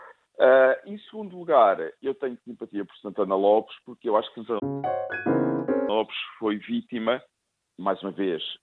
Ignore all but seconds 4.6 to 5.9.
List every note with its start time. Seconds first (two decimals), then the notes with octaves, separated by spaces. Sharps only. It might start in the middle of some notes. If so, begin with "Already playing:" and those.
4.62 C#3
4.84 C5 C#5 D#5 F#5
5.10 F#6 G#6 D#7
5.26 C#3 E3 B3 C4 D#4 A#4
5.68 C4 C#4 G#4 A#4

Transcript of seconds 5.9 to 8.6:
Lopes foi vítima, mais uma vez,